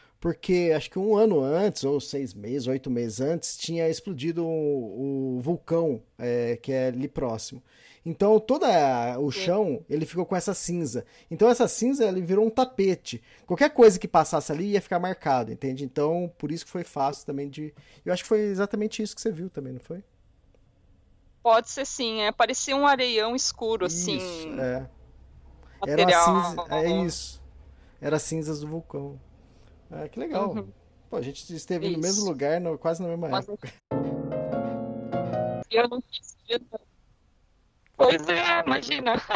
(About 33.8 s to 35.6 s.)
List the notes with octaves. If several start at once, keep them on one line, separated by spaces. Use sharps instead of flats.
C#2 C3 D#3 A#3 C#4 A4 C5
C5 D#5
A#2 A3 C4 C#5 F5
C2 A#2 F3 C4 C#5 F5
D#5 F#5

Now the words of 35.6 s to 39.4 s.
Eu não tinha... Pois é, imagina.